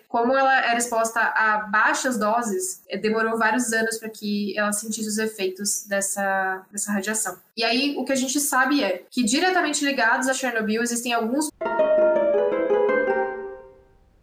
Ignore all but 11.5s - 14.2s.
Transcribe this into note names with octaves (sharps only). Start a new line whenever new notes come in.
F4 A#4 E5
C#4 D#5
F4 A#4
E4 D5
G#4 B4
E4 C5
G#4 B4
D4 C5
G4 A#4